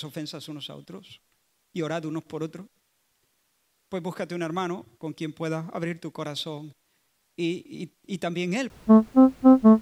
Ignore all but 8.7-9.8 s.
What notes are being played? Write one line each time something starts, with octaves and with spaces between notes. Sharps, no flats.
A3
C4
C4
A3